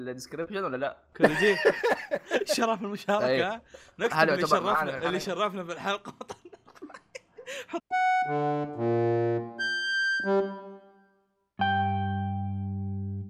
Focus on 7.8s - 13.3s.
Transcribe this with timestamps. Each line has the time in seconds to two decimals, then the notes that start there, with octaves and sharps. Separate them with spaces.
7.92 F#5
8.26 D3
8.76 A#2
9.59 G6
10.24 G3
11.59 G2 G5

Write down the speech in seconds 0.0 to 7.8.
description ولا لا؟ كوريجي شرف المشاركة أيوه. نكتب اللي شرفنا اللي الحلقة. شرفنا بالحلقة حط